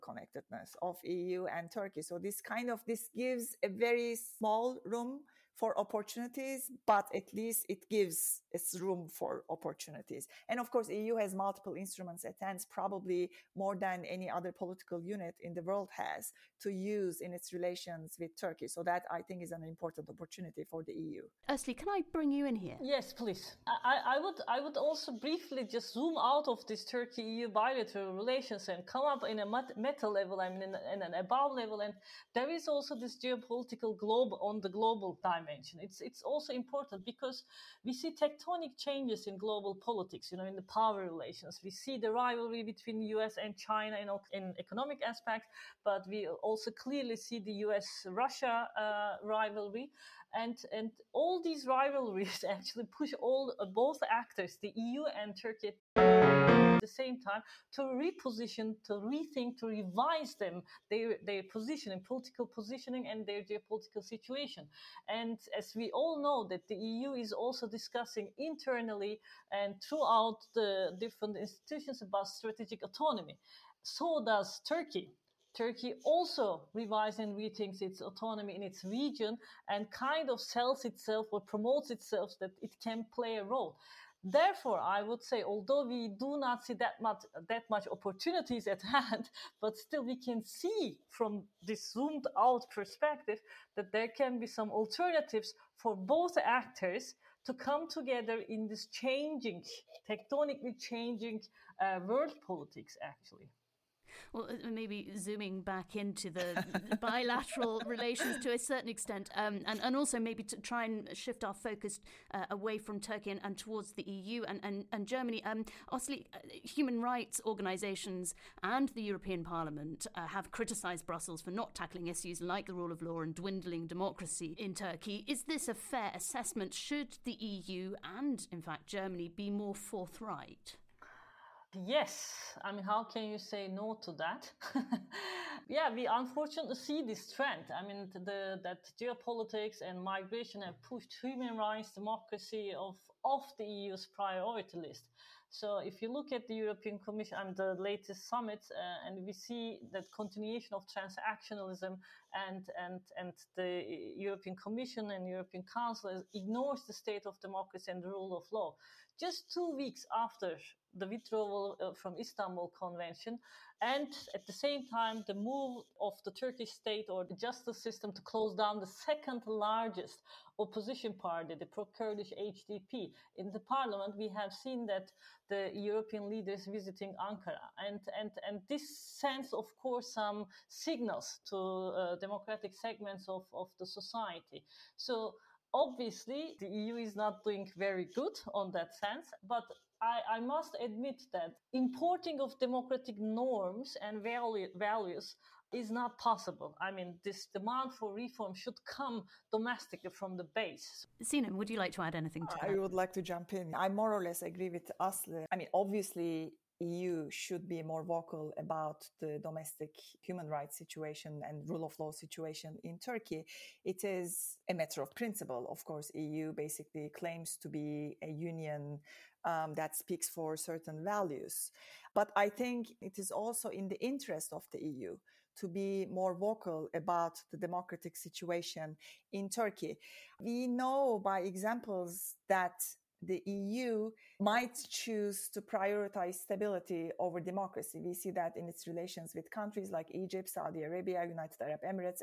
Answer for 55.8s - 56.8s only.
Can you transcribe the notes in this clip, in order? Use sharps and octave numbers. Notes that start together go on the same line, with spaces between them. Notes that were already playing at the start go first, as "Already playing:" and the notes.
F#3 A3
C#3 C#4
F3 A#3